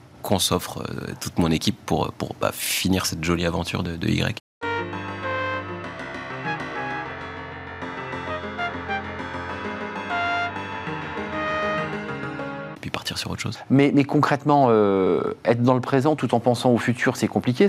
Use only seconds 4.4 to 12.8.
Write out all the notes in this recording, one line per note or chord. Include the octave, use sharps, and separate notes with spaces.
G1 A#4
F3
G2
G2
G1 C5
G1
G2
F3
C2
C2
C2
C3
D#3 G#5
C2
C3 G#5
C2
F1
F1
F1
F1
F1
F2
C3
F2
F2 D#5
G#3
F1 F5
F2
G#3 G5
F1
F2
F2
G2
G#3
G#3
G2
G1 F5
G1
G1
G2
F1
D#3
D#2
G#3
D#2 D#5
D#2
G#3
D#3
G#3
C#3
C#3
C#4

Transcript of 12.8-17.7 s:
et puis partir sur autre chose. Mais, mais concrètement, euh, être dans le présent tout en pensant au futur, c'est compliqué.